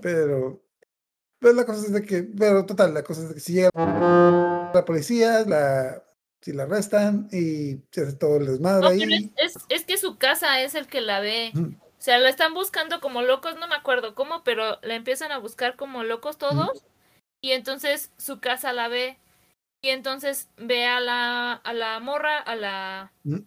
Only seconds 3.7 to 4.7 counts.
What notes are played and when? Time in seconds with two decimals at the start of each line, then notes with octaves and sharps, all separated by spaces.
3.76 E3
3.84 G2
3.92 G#2
3.99 F3